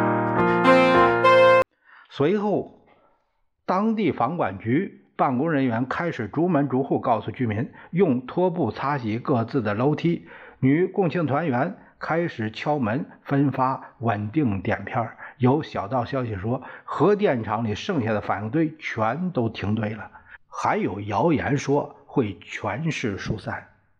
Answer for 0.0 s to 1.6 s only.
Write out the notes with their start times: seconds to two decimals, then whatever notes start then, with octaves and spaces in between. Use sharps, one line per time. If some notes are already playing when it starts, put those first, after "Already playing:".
Already playing: A#2 G3 A#3 D#4
0.36 F3 A#3 F4
0.65 C4
0.94 A#2 A#3 F4
1.24 C5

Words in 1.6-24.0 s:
随后，当地房管局办公人员开始逐门逐户告诉居民用拖布擦洗各自的楼梯，女共青团员开始敲门分发稳定碘片有小道消息说，核电厂里剩下的反应堆全都停堆了。还有谣言说会全市疏散。